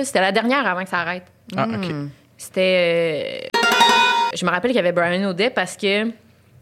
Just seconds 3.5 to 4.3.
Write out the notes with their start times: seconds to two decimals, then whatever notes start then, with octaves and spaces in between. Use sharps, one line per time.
3.54 A#4
3.63 F5
3.72 B4
3.80 A#5
3.89 B4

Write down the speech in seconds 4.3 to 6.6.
euh, je me rappelle qu'il y avait Brian O'Day parce que